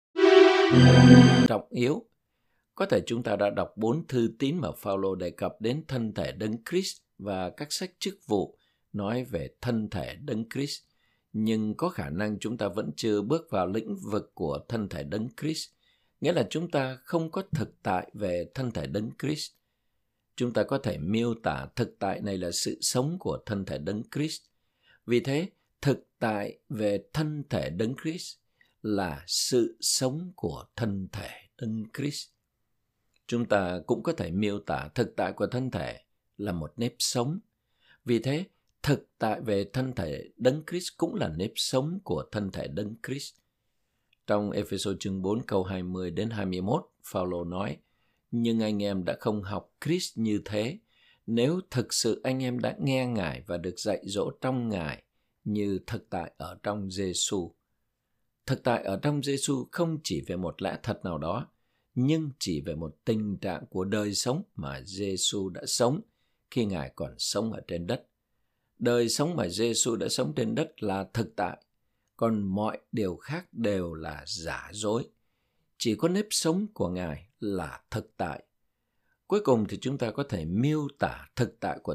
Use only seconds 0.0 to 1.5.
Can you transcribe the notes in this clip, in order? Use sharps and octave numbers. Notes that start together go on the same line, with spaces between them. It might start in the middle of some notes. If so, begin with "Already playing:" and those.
E4 F#4 G4
F2 C3 B3 G6